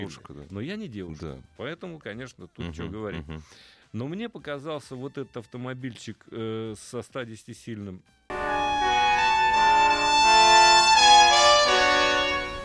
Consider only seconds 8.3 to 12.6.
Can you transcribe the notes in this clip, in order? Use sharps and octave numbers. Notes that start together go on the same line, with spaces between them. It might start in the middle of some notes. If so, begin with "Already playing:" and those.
Already playing: G#3 D4 F#4
G#5
B3 F#4
A5
G#3 D4 F4 A5
A5
A3 F4
B3 F4 G#5
D5
B3 D4 F#4 C#5